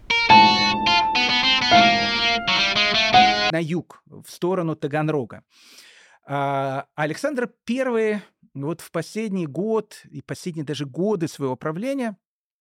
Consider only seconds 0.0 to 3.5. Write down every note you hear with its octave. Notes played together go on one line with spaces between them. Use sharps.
A#4
F#4 A5
F4
B3
B3
C4
B3
A3 F5
A#3
F#3
G3
G#3
A3
G#3 F#5